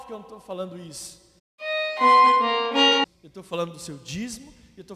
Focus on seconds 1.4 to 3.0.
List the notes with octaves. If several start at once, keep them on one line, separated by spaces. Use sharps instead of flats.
D#5
B3 C6
A#3
C#4 A#4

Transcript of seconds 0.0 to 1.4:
que eu não estou falando isso.